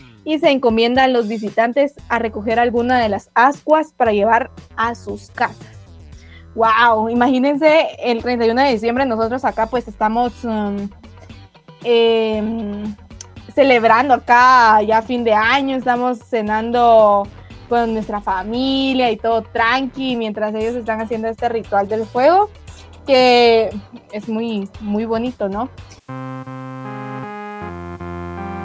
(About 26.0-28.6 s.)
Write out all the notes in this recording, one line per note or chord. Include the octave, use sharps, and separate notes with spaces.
C3
C3
G#3
G#3
F2
F2
G3